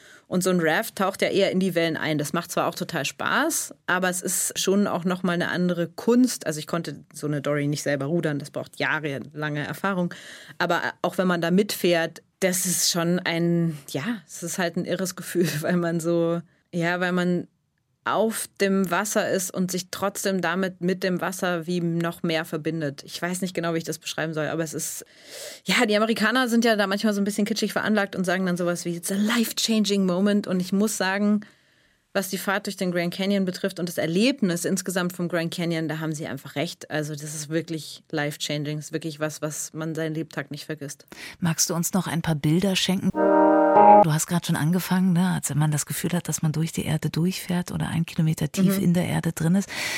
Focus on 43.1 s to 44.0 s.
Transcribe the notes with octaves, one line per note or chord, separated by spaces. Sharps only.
G3 A#3 D#4
G#3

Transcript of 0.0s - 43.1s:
Und so ein Raft taucht ja eher in die Wellen ein. Das macht zwar auch total Spaß, aber es ist schon auch nochmal eine andere Kunst. Also ich konnte so eine Dory nicht selber rudern, das braucht jahrelange Erfahrung. Aber auch wenn man da mitfährt, das ist schon ein, ja, es ist halt ein irres Gefühl, weil man so, ja, weil man auf dem Wasser ist und sich trotzdem damit mit dem Wasser wie noch mehr verbindet. Ich weiß nicht genau, wie ich das beschreiben soll, aber es ist, ja, die Amerikaner sind ja da manchmal so ein bisschen kitschig veranlagt und sagen dann sowas wie, it's a life-changing moment und ich muss sagen, was die Fahrt durch den Grand Canyon betrifft und das Erlebnis insgesamt vom Grand Canyon, da haben sie einfach recht. Also das ist wirklich life-changing. Das ist wirklich was, was man seinen Lebtag nicht vergisst. Magst du uns noch ein paar Bilder schenken?